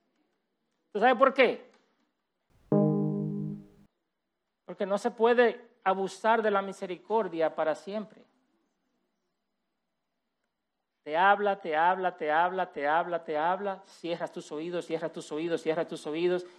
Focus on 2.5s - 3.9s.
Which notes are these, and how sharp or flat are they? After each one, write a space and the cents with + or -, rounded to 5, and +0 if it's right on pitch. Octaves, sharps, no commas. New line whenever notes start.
D#3 -30 G#3 -40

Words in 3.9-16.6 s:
Porque no se puede abusar de la misericordia para siempre. Te habla, te habla, te habla, te habla, te habla. Cierras tus oídos, cierras tus oídos, cierras tus oídos.